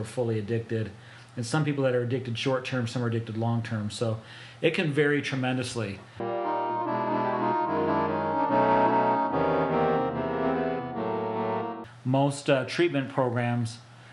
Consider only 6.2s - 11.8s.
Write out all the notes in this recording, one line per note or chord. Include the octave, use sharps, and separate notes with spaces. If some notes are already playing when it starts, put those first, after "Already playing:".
Already playing: A#2 G3 A#3
D#4 F4
F4
B2 G#3 D4 E4
D#4
D4 E4
G4
F#4
D#4 F4
F#2 D#3 G#3 E4
F4
D4 E4
C#4 D#4
D4
B2 F#3 A3 C#4 D#4
E4
C#4 D#4
E2 C3 D#3 B3 C#4
A#3 C4
E2 C3 E3 A#3
C4
B3
A2 F#3 A3 A#3
A#3